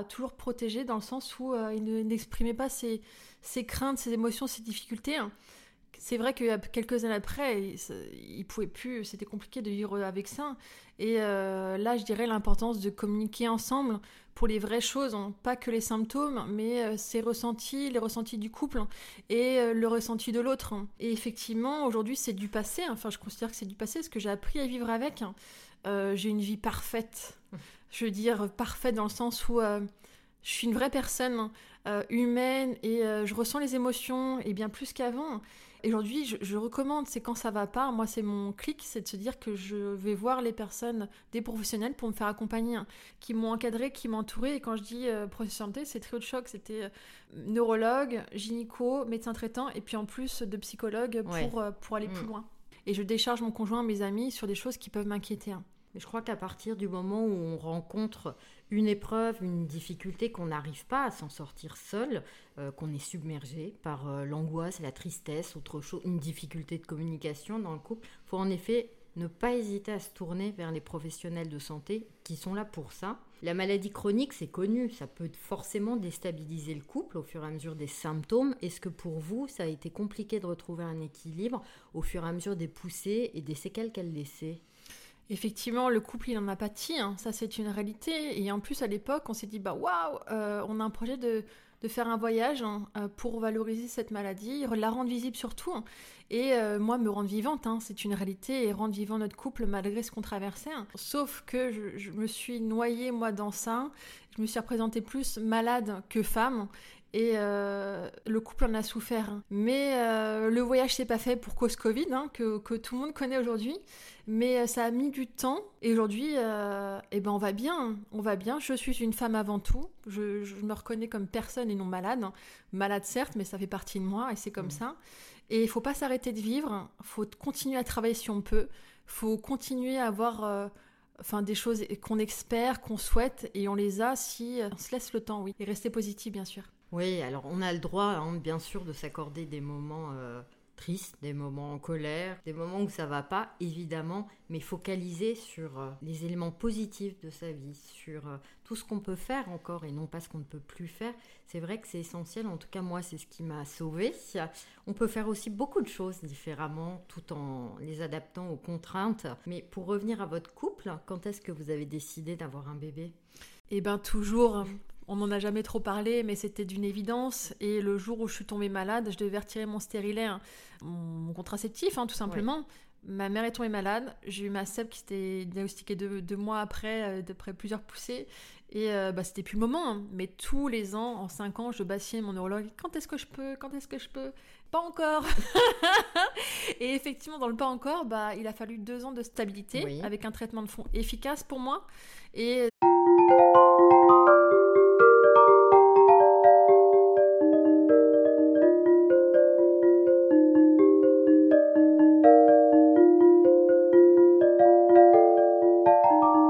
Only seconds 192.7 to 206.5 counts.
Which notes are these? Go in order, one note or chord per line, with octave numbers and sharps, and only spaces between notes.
F4 G5 A#5
F4
A5
C5 G5
F5 A5
C5 A5 C6
F4
G5 A#5
F4
C6 D#6
D5 D6 F6
G4
G4
A#4 D6 F6
D5
A#5 D6
G4
G4 G5 A#5
G4 A#5
F5 A5
D5
D5 F5
G4
G4
D5
D#4
D#5
D#4
A#4 D5
D5
D#5
D#4
D5
F4 D#5
F4
C5
C5 D5
F4
F4
C5
D#4
D#4
G4
C5
D#4
D5 D#5
D#4
D#4
A#4 D5 F5
D5
D#4
F4
F4
C5
C5
F4
F4
D5 D#5
D5 F5
F4
F4
D5 F5
A4 D#5 G5
D5
F4
D5 F5 A5
G5 A#5
D#4
A#5 D6
D#4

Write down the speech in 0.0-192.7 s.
toujours protégée dans le sens où il n'exprimait pas ses, craintes, ses émotions, ses difficultés. C'est vrai que quelques années après, il, pouvait plus, c'était compliqué de vivre avec ça. Et euh, là, je dirais l'importance de communiquer ensemble pour les vraies choses, hein. pas que les symptômes, mais euh, ses ressentis, les ressentis du couple et euh, le ressenti de l'autre. Et effectivement, aujourd'hui, c'est du passé. Enfin, je considère que c'est du passé parce que j'ai appris à vivre avec. j'ai une vie parfaite. Je veux dire parfaite dans le sens où je suis une vraie personne euh, humaine et euh, je ressens les émotions et bien plus qu'avant. Et aujourd'hui, je, recommande, c'est quand ça va pas, moi c'est mon clic, c'est de se dire que je vais voir les personnes, des professionnels pour me faire accompagner, hein, qui m'ont encadré, qui m'ont entouré. Et quand je dis euh, professionnalité, c'est trio de choc, c'était euh, neurologue, gynéco, médecin traitant et puis en plus de psychologue pour, pour aller plus mm. loin. Et je décharge mon conjoint, mes amis sur des choses qui peuvent m'inquiéter. Hein. Mais je crois qu'à partir du moment où on rencontre une épreuve, une difficulté, qu'on n'arrive pas à s'en sortir seul, euh, qu'on est submergé par euh, l'angoisse, la tristesse, autre chose, une difficulté de communication dans le couple, faut en effet ne pas hésiter à se tourner vers les professionnels de santé qui sont là pour ça. La maladie chronique, c'est connu, ça peut forcément déstabiliser le couple au fur et à mesure des symptômes. Est-ce que pour vous, ça a été compliqué de retrouver un équilibre au fur et à mesure des poussées et des séquelles qu'elle laissait? Effectivement, le couple, il en a pâti, hein. ça c'est une réalité. Et en plus, à l'époque, on s'est dit, bah waouh, euh, on a un projet de, de faire un voyage hein, euh, pour valoriser cette maladie, la rendre visible surtout. Hein. Et euh, moi, me rendre vivante, c'est une réalité, et rendre vivant notre couple malgré ce qu'on traversait. Sauf que je, me suis noyée, moi, dans ça. Je me suis représentée plus malade que femme. Et euh, le couple en a souffert. Hein. Mais le voyage s'est pas fait pour cause Covid, hein, que, tout le monde connaît aujourd'hui. Mais ça a mis du temps. Et aujourd'hui, eh ben on va bien. Hein. On va bien. Je suis une femme avant tout. Je me reconnais comme personne et non malade. Hein. Malade certes, mais ça fait partie de moi et c'est comme mmh. ça. Et il faut pas s'arrêter de vivre. Faut continuer à travailler si on peut. Faut continuer à avoir enfin des choses qu'on espère, qu'on souhaite, et on les a si on se laisse le temps, oui. Et rester positif, bien sûr. Oui, alors on a le droit, hein, bien sûr, de s'accorder des moments euh, des moments en colère, des moments où ça va pas, évidemment, mais focaliser sur euh, les éléments positifs de sa vie, sur euh, tout ce qu'on peut faire encore et non pas ce qu'on ne peut plus faire. C'est vrai que c'est essentiel, en tout cas moi c'est ce qui m'a sauvé. On peut faire aussi beaucoup de choses différemment tout en les adaptant aux contraintes. Mais pour revenir à votre couple, quand est-ce que vous avez décidé d'avoir un bébé? Eh bien toujours on n'en a jamais trop parlé, mais c'était d'une évidence. Et le jour où je suis tombée malade, je devais retirer mon stérilet, hein, mon, contraceptif, hein, tout simplement. Ma mère est tombée malade. J'ai eu ma sève qui s'était diagnostiquée deux, mois après, euh, d'après plusieurs poussées. Et euh, bah, c'était plus le moment. Hein. Mais tous les ans, en cinq ans, je bassiais mon neurologue. Quand est-ce que je peux? Quand est-ce que je peux? Pas encore Et effectivement, dans le pas encore, bah, il a fallu deux ans de stabilité avec un traitement de fond efficace pour moi. Et